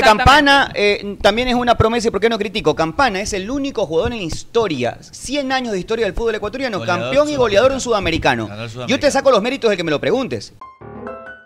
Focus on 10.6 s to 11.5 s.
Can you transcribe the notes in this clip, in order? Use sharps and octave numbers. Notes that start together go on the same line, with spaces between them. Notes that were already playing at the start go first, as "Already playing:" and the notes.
C6
D1
G#3 A#3 B3
C5 E5 E6
F#6